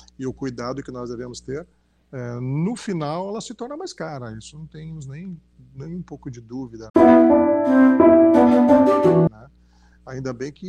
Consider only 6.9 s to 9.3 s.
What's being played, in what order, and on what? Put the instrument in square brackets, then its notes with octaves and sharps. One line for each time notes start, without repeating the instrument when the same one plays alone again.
[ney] B3 [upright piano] E4
[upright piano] D4
[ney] C4
[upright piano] E4
[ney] B3 [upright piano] D4
[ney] B3
[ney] C4 [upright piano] D4
[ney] G4
[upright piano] E3 [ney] F#4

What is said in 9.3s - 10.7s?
né? Ainda bem que